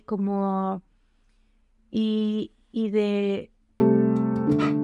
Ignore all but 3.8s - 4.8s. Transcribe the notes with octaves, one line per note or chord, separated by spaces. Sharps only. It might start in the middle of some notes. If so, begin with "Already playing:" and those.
Already playing: C3 G3 A3 A4
D3 A3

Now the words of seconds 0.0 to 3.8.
Como, y, y, de,